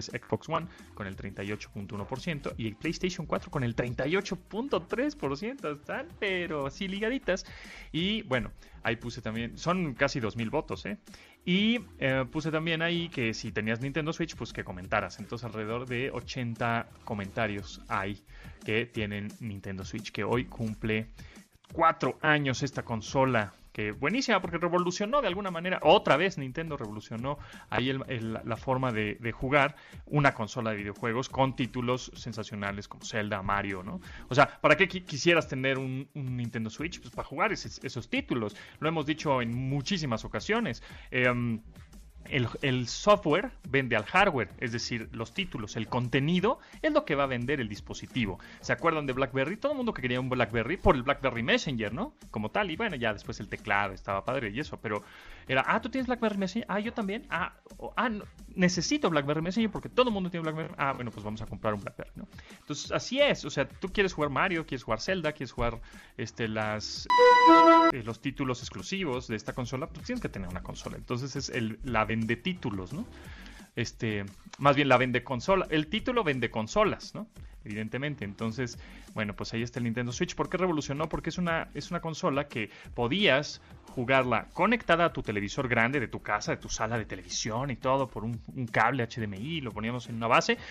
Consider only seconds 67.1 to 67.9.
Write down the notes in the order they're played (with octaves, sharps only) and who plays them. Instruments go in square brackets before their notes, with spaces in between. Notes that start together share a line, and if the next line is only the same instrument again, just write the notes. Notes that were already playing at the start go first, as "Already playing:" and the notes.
Already playing: [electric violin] B5
[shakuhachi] B4
E4
E4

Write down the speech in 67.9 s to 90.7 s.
eh, los títulos exclusivos de esta consola, pues tienes que tener una consola. Entonces es el, la vende títulos, ¿no? Este, más bien la vende consola. El título vende consolas, ¿no? Evidentemente. Entonces, bueno, pues ahí está el Nintendo Switch. ¿Por qué revolucionó? Porque es una, es una consola que podías jugarla conectada a tu televisor grande de tu casa, de tu sala de televisión y todo por un, cable HDMI, lo poníamos en una base,